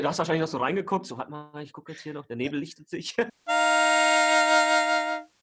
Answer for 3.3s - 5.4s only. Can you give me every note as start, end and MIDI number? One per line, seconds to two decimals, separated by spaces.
3.49 5.19 63
3.49 5.19 77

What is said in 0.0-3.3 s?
Du hast wahrscheinlich noch so reingeguckt. So, warte mal, ich gucke jetzt hier noch, der Nebel lichtet sich.